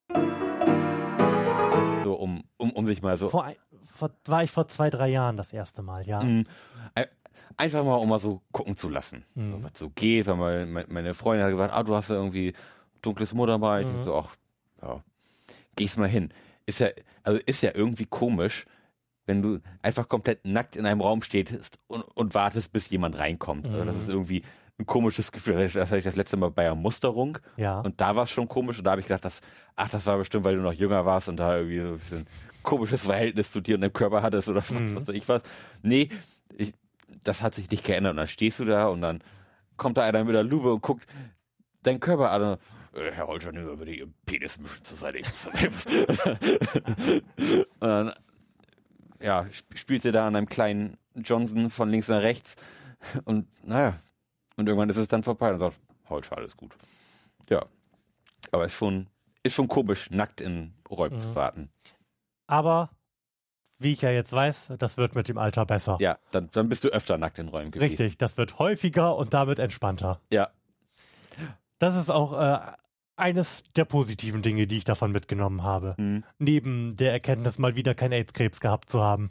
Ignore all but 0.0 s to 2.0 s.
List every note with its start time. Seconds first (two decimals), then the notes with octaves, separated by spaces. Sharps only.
0.10 F4
0.15 G2 D3 F3 A#3 E4
0.41 F#4
0.61 E4
0.66 G2 D#3 G3 A#3 F4
1.19 A2 E3 G3 B3 G#4
1.32 G#4
1.46 A#4
1.59 G#4
1.72 A2 E3 G#3 A4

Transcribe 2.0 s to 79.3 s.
So um, um, um sich mal so. Vor, vor, war ich vor zwei, drei Jahren das erste Mal, ja. Mhm. Einfach mal, um mal so gucken zu lassen, mhm. was so geht, weil meine Freundin hat gesagt, ah, du hast ja irgendwie dunkles Muttermal. Mhm. Ich so, ach, ja, geh's mal hin. Ist ja, also ist ja irgendwie komisch, wenn du einfach komplett nackt in einem Raum stehst und, und wartest, bis jemand reinkommt. Mhm. Also das ist irgendwie ein komisches Gefühl. Das, das hatte ich das letzte Mal bei der Musterung. Ja. Und da war es schon komisch. Und da habe ich gedacht, dass, ach, das war bestimmt, weil du noch jünger warst und da irgendwie so ein bisschen komisches Verhältnis zu dir und deinem Körper hattest oder was, mhm. was weiß ich was. Nee, ich, das hat sich nicht geändert. Und dann stehst du da und dann kommt da einer mit der Lupe und guckt deinen Körper an äh, Herr Holscher, nehmen Sie bitte Ihren Penis zur Seite. und dann, ja, spielt sie da an einem kleinen Johnson von links nach rechts und naja, und irgendwann ist es dann vorbei und sagt, Holscher, alles gut. Ja, aber ist schon, ist schon komisch, nackt in Räumen mhm. zu warten. Aber wie ich ja jetzt weiß, das wird mit dem Alter besser. Ja, dann, dann bist du öfter nackt in Räumen gewesen. Richtig, das wird häufiger und damit entspannter. Ja. Das ist auch äh, eines der positiven Dinge, die ich davon mitgenommen habe. Mhm. Neben der Erkenntnis, mal wieder kein AIDS-Krebs gehabt zu haben.